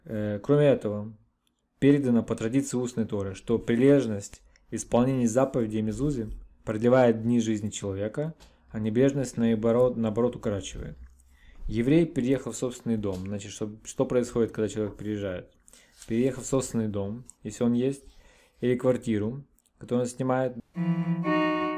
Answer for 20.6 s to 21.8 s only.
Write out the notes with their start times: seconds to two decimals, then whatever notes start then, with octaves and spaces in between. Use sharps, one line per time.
20.76 E3 F3
21.24 D#4 F#4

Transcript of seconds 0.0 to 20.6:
э, кроме этого, передано по традиции устной Торы, что прилежность в исполнении заповедей Мезузи продлевает дни жизни человека, а небрежность наоборот, наоборот укорачивает. Еврей, переехав в собственный дом, значит, что, что происходит, когда человек приезжает? Переехав в собственный дом, если он есть, или квартиру, которую он снимает,